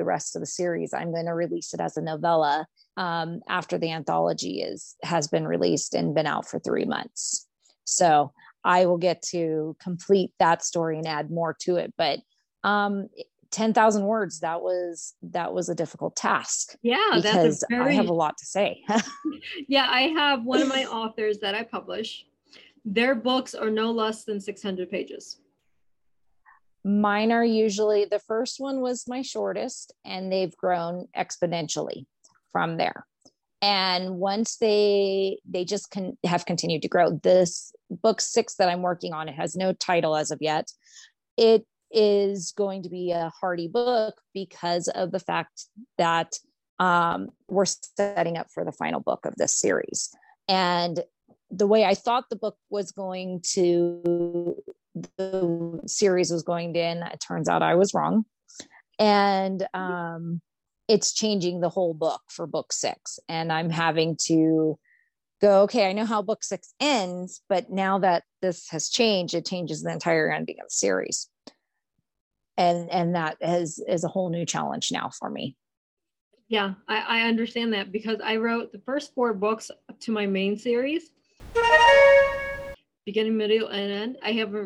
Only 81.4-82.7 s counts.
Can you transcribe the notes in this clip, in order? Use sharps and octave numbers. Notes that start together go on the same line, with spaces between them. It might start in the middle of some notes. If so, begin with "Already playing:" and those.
A#4
A#5
D#5
A#5
C#5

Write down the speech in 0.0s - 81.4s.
the rest of the series. I'm going to release it as a novella um, after the anthology is has been released and been out for three months. So I will get to complete that story and add more to it. But um, 10,000 words that was that was a difficult task yeah because very... i have a lot to say yeah i have one of my authors that i publish their books are no less than 600 pages. Mine are usually the first one was my shortest, and they've grown exponentially from there. And once they they just can have continued to grow. This book six that I'm working on, it has no title as of yet. It is going to be a hardy book because of the fact that um, we're setting up for the final book of this series. And the way I thought the book was going to, the series was going to end, it turns out I was wrong. And um, it's changing the whole book for book six. And I'm having to go, okay, I know how book six ends, but now that this has changed, it changes the entire ending of the series. And and that has is a whole new challenge now for me. Yeah, I, I understand that because I wrote the first four books to my main series